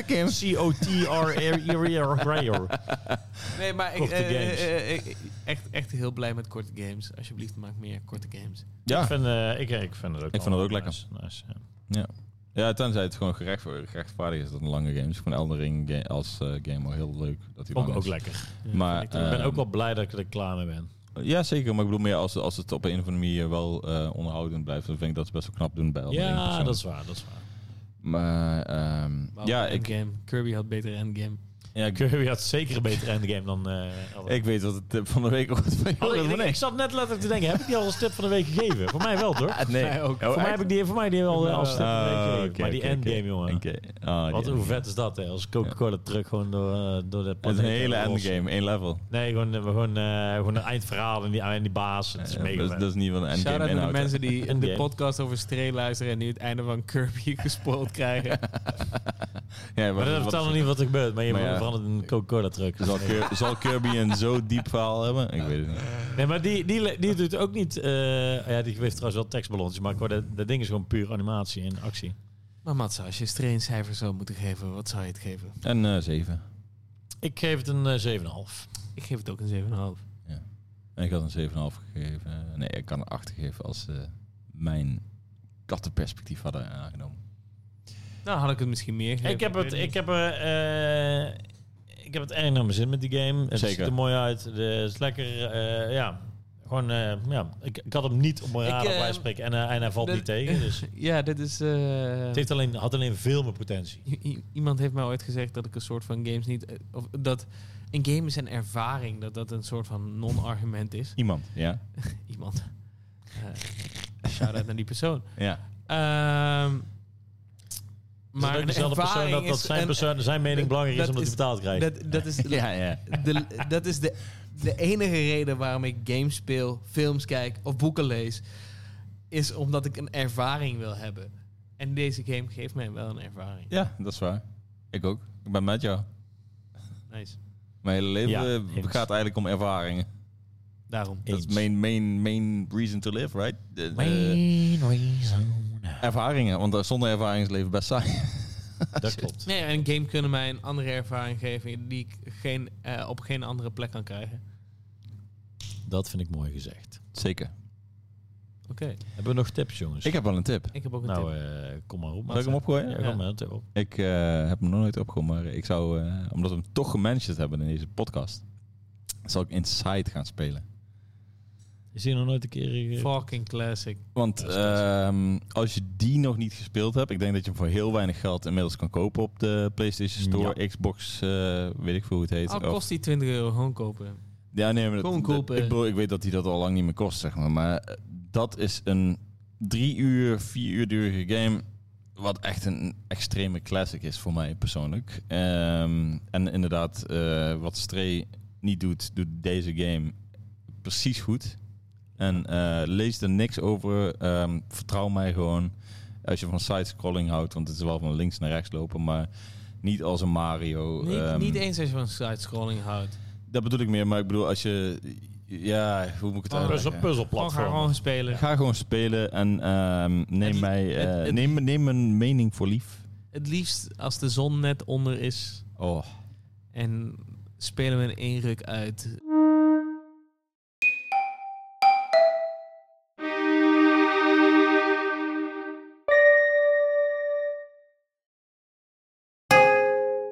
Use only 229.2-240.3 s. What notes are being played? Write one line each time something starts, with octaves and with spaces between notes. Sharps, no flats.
D#4
D#7
G5
G5
E5
D#4 G4
D5 A#6
G#4 C5